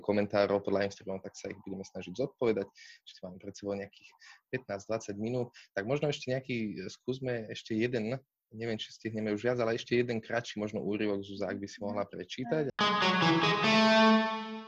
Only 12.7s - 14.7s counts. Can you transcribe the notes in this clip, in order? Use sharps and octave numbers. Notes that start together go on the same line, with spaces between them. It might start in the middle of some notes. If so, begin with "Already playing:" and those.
G#3
F#3
E3
G#3
A3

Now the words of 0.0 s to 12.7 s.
komentárov podľa Instagramu, tak sa ich budeme snažiť zodpovedať. Ešte máme pred sebou nejakých 15-20 minút. Tak možno ešte nejaký, skúsme ešte jeden, neviem, či stihneme už viac, ale ešte jeden kratší možno úryvok, Zuzá, ak by si mohla prečítať.